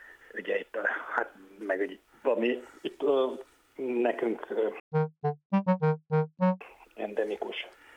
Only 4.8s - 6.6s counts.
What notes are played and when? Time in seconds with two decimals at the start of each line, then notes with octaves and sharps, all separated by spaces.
4.94 D#3
5.24 D3
5.53 G3
5.67 F#3
5.82 D#3
6.12 D#3
6.41 F#3